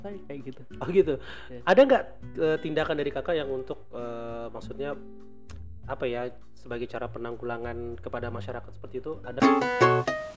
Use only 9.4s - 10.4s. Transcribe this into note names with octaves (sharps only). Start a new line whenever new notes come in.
C4 C#4 G#4 A4
B3
B2 F#4 A4 C#5 C6
D#5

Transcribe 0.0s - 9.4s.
saya kayak gitu. Oh gitu. Iya. Ada nggak eh, tindakan dari kakak yang untuk eh, maksudnya apa ya sebagai cara penanggulangan kepada masyarakat seperti itu? Ada